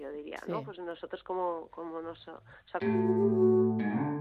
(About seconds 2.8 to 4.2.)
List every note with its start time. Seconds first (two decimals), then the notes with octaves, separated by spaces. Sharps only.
2.81 A2 G4
2.94 F#4
3.05 F#4
3.18 G4
3.30 F#4
3.80 G#2
3.97 D3